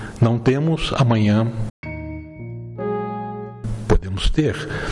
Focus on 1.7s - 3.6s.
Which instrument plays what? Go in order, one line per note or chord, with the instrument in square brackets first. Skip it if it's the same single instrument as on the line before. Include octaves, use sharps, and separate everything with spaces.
[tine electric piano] D#2 A2 D#4 [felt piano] C#7
[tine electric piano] A#1 A#2
[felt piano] F#3 G#3 [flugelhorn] G#4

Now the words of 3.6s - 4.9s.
podemos ter.